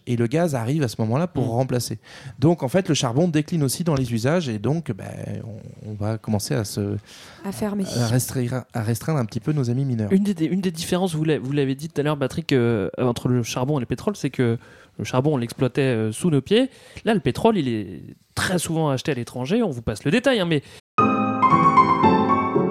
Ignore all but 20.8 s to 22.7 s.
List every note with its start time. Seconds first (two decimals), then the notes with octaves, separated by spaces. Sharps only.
20.98 A2 G#3 C4 D#6
21.42 C6
21.50 A2 E3 C4 C#6
21.63 C#6
21.77 C6
21.89 C6
22.03 G#2 F#3 A3 C4 A5
22.29 C#6
22.55 C#3 F#3 A3